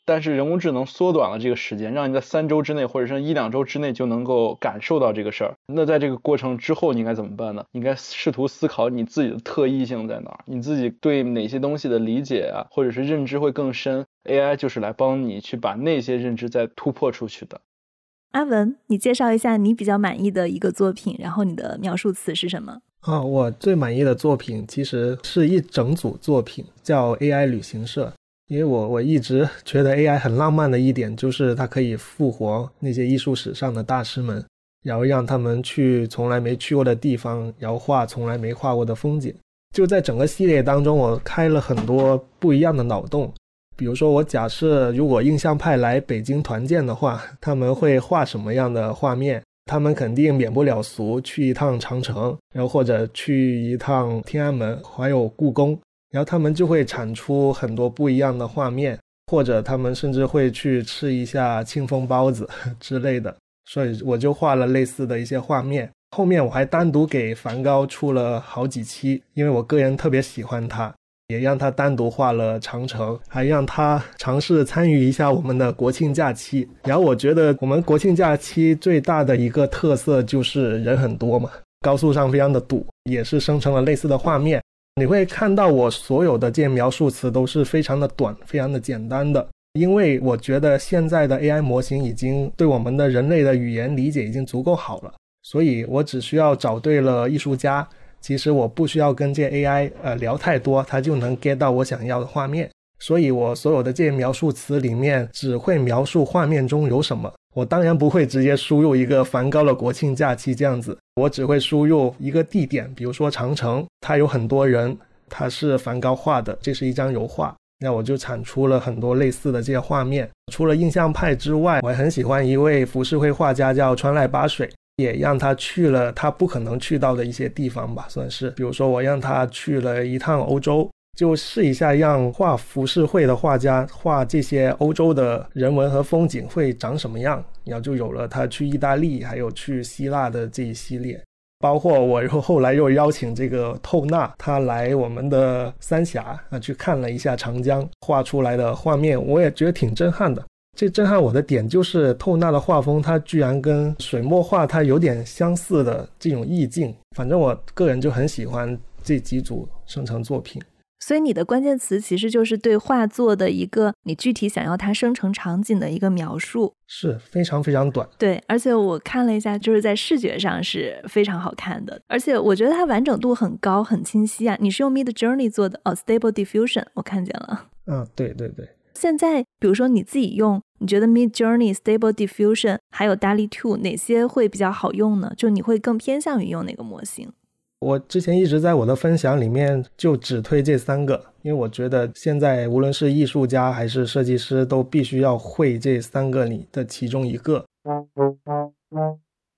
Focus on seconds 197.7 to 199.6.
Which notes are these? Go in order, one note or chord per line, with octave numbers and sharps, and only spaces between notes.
D3
C#3
D3
D#3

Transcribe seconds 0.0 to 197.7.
但是人工智能缩短了这个时间，让你在三周之内或者是一两周之内就能够感受到这个事儿。那在这个过程之后，你应该怎么办呢？应该试图思考你自己的特异性在哪儿，你自己对哪些东西的理解啊，或者是认知会更深。AI 就是来帮你去把那些认知再突破出去的。阿文，你介绍一下你比较满意的一个作品，然后你的描述词是什么？啊，我最满意的作品其实是一整组作品，叫 AI 旅行社。因为我我一直觉得 AI 很浪漫的一点，就是它可以复活那些艺术史上的大师们，然后让他们去从来没去过的地方，然后画从来没画过的风景。就在整个系列当中，我开了很多不一样的脑洞。比如说，我假设如果印象派来北京团建的话，他们会画什么样的画面？他们肯定免不了俗，去一趟长城，然后或者去一趟天安门，还有故宫，然后他们就会产出很多不一样的画面，或者他们甚至会去吃一下庆丰包子之类的。所以我就画了类似的一些画面。后面我还单独给梵高出了好几期，因为我个人特别喜欢他。也让他单独画了长城，还让他尝试参与一下我们的国庆假期。然后我觉得我们国庆假期最大的一个特色就是人很多嘛，高速上非常的堵，也是生成了类似的画面。你会看到我所有的这些描述词都是非常的短，非常的简单的。因为我觉得现在的 AI 模型已经对我们的人类的语言理解已经足够好了，所以我只需要找对了艺术家，其实我不需要跟这 AI 呃聊太多，它就能 get 到我想要的画面。所以我所有的这些描述词里面只会描述画面中有什么，我当然不会直接输入一个梵高的国庆假期这样子，我只会输入一个地点，比如说长城，它有很多人，它是梵高画的，这是一张油画。那我就产出了很多类似的这些画面。除了印象派之外，我还很喜欢一位浮世绘画家叫川濑八水，也让他去了他不可能去到的一些地方吧，算是。比如说，我让他去了一趟欧洲，就试一下让画浮世绘的画家画这些欧洲的人文和风景会长什么样，然后就有了他去意大利还有去希腊的这一系列。包括我后后来又邀请这个透纳，他来我们的三峡啊去看了一下长江画出来的画面，我也觉得挺震撼的。最震撼我的点就是透纳的画风，它居然跟水墨画它有点相似的这种意境。反正我个人就很喜欢这几组生成作品。所以你的关键词其实就是对画作的一个你具体想要它生成场景的一个描述，是非常非常短。对，而且我看了一下，就是在视觉上是非常好看的，而且我觉得它完整度很高，很清晰啊。你是用 Mid Journey 做的哦，Stable Diffusion，我看见了。嗯，对对对。现在比如说你自己用，你觉得 Mid Journey、Stable Diffusion 还有 DALL-E Two 哪些会比较好用呢？就你会更偏向于用哪个模型？我之前一直在我的分享里面就只推这三个，因为我觉得现在无论是艺术家还是设计师都必须要会这三个里的其中一个。